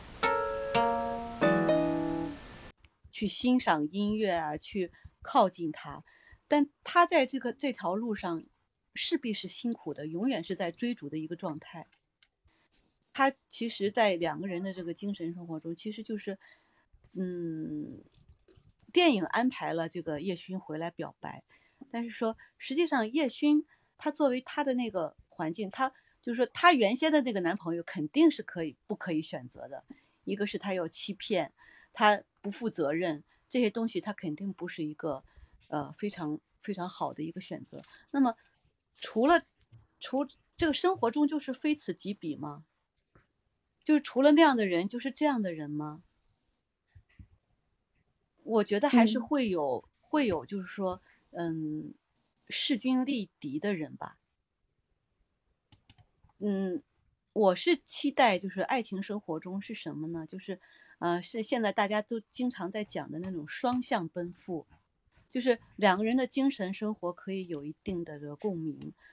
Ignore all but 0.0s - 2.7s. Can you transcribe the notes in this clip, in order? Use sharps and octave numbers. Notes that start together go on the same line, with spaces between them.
A4 A#4 C#5 E6
A#3
E3 F#3 G#3 F#4 D5 A6
D4 D#5